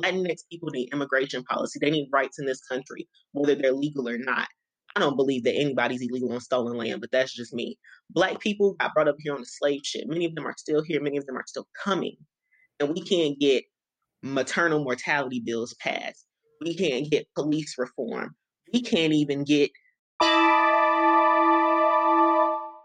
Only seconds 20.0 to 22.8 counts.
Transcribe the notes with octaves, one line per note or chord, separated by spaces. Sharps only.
E4 D#5 A5 B5 D6